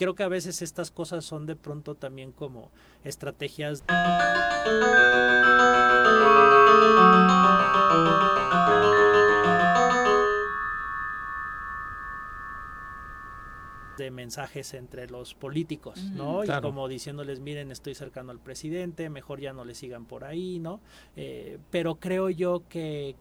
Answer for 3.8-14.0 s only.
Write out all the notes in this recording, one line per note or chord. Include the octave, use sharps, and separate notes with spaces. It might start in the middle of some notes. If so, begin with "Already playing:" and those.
F3 G#6
F3
D4 F#6
F4
D4
A3
B3 F#6
B2 G6
F#6
B2
B2
B2 E6
B3
B2 E6
B2
A3 D#6
C#3 D6
C#6
C#3 D6
C#3
A3 D#6
A3
F#3 E6
F#3
C4
G3
C3
G3
E3
G3
G3
C3
F3 F#6
G#2 G#6
G#3
G#2 A6
G#3
G#2
F3
F3
B3
B3
G#3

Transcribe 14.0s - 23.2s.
de mensajes entre los políticos, ¿no? Y como diciéndoles, miren, estoy cercano al presidente, mejor ya no les sigan por ahí, ¿no? Eh, pero creo yo que,